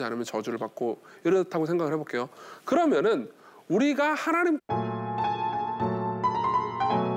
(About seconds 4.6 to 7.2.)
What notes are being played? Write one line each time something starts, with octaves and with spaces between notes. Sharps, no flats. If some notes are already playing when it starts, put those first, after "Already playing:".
A#2 F#3 A3 G#5
A5
G#5
G#5
A#2 F#3 A3 A5
B5
A#5
C6
B5
G5
B2 F#3 A3 G#5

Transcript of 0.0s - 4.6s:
않으면 저주를 받고 이렇다고 생각을 해볼게요. 그러면은 우리가 하나님